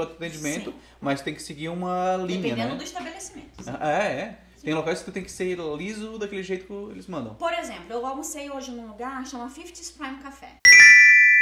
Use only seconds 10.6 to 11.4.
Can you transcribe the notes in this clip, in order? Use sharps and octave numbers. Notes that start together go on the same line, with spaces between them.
B6
D7
A6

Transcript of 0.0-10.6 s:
atendimento, Sim. mas tem que seguir uma linha, Dependendo né? do estabelecimento. Ah, É, é. Tem locais que tu tem que ser liso daquele jeito que eles mandam. Por exemplo, eu almocei hoje num lugar chama 50's Prime Café.